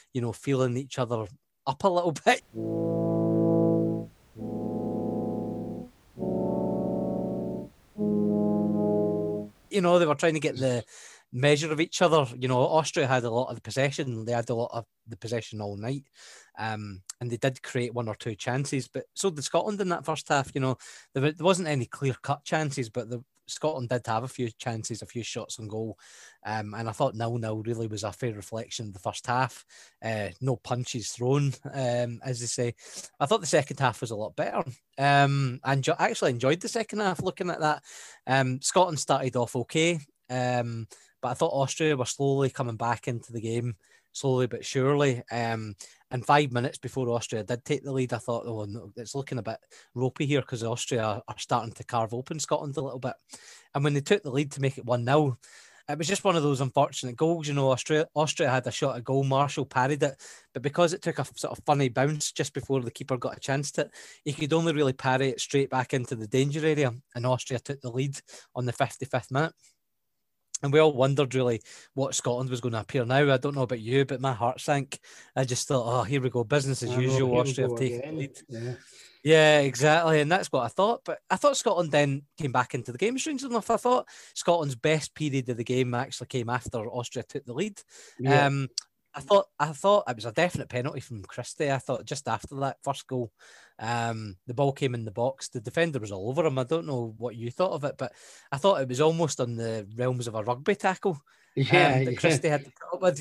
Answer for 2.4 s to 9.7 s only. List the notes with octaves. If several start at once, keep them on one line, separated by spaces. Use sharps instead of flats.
A1 A2 E3
A1 A2 F3 G#3 B3
C#2 B2 F#3 A3 D4
G#2 E3 G#3